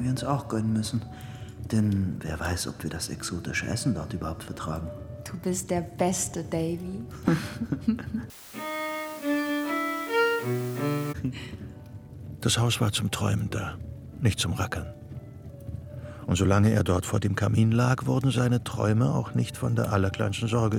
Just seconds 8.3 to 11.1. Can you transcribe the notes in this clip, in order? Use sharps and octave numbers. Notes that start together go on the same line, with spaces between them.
D#4
D4
E4
A#4
B2
D3